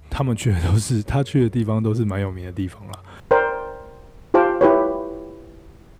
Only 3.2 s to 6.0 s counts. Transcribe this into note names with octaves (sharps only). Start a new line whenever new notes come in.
A#4 C5 D5 G5
F4 G4 C5 F5 A5 D6
E4 G4 B4 C#5